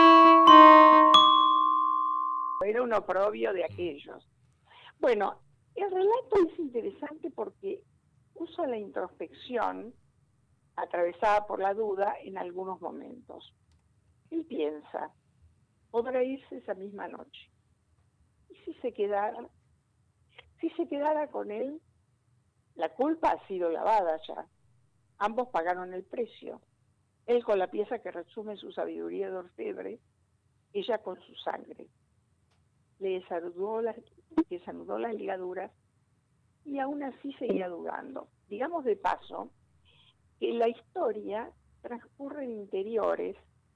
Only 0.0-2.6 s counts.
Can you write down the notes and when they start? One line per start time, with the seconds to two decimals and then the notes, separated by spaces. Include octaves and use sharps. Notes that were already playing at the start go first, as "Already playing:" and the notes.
Already playing: E4 C#6
0.47 D#4 C6
1.14 D6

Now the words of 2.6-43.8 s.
era un oprobio de aquellos. Bueno, el relato es interesante porque usa la introspección atravesada por la duda en algunos momentos. Él piensa, podrá irse esa misma noche. ¿Y si se quedara? Si se quedara con él, la culpa ha sido lavada ya. Ambos pagaron el precio. Él con la pieza que resume su sabiduría de orfebre, ella con su sangre le desarudó las, desanudó las ligaduras y aún así seguía dudando. Digamos de paso que la historia transcurre en interiores,